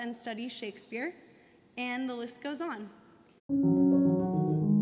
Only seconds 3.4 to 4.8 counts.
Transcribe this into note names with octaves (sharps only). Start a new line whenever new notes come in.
C#4
F#3
C#4
C#5
F#3
F#4
D#3
D#3
G#3